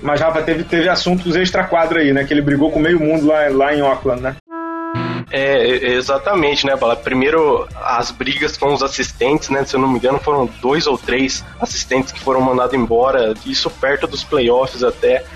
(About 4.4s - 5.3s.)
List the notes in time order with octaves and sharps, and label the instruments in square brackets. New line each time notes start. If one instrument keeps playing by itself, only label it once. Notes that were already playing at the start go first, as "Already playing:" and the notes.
[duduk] E4
[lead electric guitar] B2 F3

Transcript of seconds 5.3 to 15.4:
É, exatamente, né, Bala? Primeiro, as brigas com os assistentes, né? Se eu não me engano, foram dois ou três assistentes que foram mandados embora, isso perto dos playoffs até.